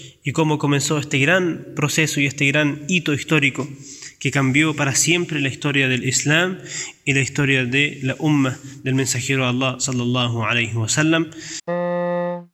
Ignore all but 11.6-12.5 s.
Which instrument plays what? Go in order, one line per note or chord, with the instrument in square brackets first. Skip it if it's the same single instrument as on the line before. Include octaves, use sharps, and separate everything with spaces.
[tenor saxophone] F3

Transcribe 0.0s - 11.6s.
y cómo comenzó este gran proceso y este gran hito histórico que cambió para siempre la historia del Islam y la historia de la umma del mensajero de Allah sallallahu alayhi wa sallam.